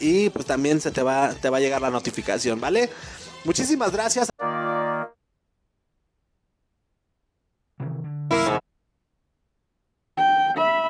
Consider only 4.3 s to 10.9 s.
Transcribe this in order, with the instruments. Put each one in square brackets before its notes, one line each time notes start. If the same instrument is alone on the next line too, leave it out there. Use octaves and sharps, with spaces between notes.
[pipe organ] D#3 A#3 [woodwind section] F4 D5
[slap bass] C3 D#3 E3
D3
[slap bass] C2 F#2 [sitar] A#3 E4
[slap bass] E2 C3 E3 [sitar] G#2
[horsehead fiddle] G5
E5 B5